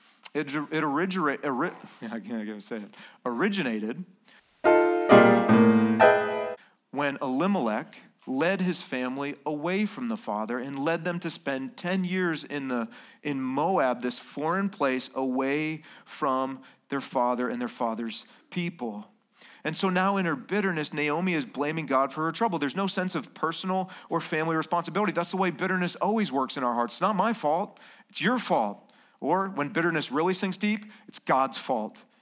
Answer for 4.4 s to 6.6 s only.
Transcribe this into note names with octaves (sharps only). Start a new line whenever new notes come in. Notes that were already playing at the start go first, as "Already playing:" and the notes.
D#4 F4 A4
A#2 G3 F4 G#4 D5 D#5
A2 A#3
G#4 B4 D#5 E5 G5 A5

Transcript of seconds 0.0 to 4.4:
It, it originate, I can't say it, originated